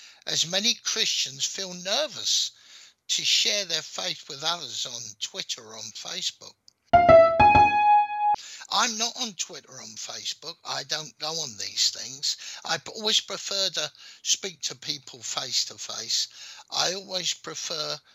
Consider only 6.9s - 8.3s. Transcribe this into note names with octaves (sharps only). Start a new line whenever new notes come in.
F5
E5
G#5
G#5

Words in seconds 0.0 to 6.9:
as many Christians feel nervous to share their faith with others on Twitter or on Facebook.